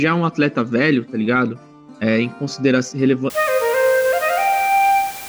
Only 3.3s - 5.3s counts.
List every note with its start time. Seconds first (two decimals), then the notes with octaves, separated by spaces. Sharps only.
3.35 D#5
3.48 C5
3.60 A#4
3.74 C5
4.04 C5
4.13 F5
4.21 D#5
4.30 F5
4.38 G5